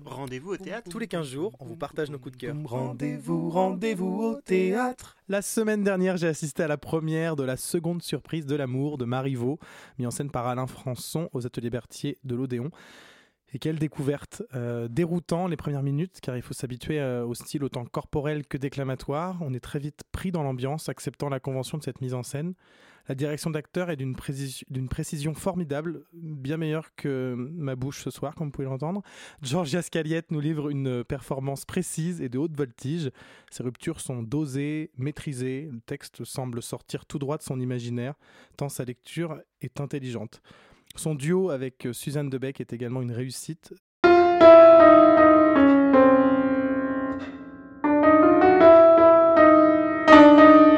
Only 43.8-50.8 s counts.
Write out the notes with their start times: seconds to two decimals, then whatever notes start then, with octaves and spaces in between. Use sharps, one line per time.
44.04 F4
44.41 E4
44.80 D#4
45.17 D#4
45.55 C#4
45.93 C4
47.84 D4
48.03 D#4
48.22 F4
48.41 F#4
48.60 E4
48.98 E4
49.37 D#4
50.08 D#4
50.12 D4
50.38 D#4